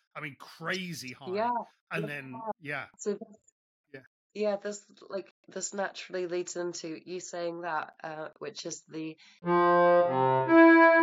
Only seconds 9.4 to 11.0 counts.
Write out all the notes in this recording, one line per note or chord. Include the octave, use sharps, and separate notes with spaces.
F3
C3
E4